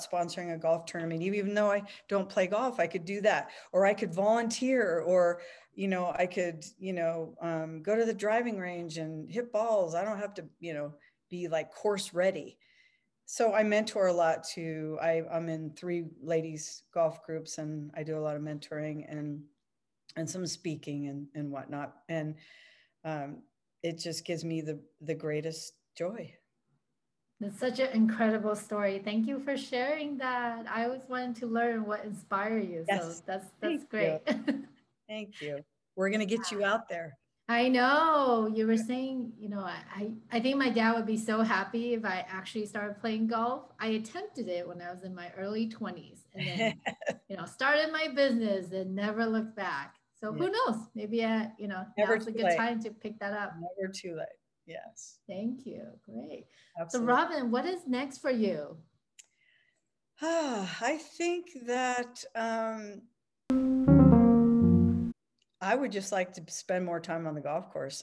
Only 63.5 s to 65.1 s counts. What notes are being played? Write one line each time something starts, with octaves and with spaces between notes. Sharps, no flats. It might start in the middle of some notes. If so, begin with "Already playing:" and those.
Already playing: C4
D#2 D#3 F#3 C#4
C4
A#3
F#2 F3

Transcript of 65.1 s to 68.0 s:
I would just like to spend more time on the golf course.